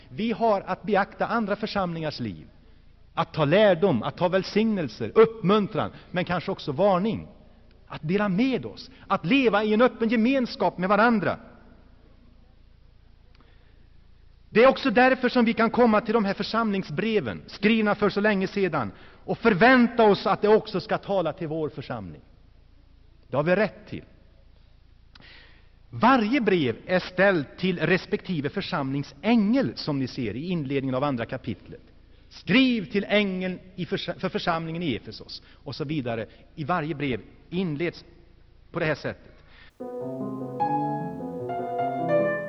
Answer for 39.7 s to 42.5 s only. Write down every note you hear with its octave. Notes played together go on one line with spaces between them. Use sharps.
B3
C3
G#3
B3
D3 G#5
A3
F2
B3
B2
F5
B3
C3 F5
E3
D5
G#3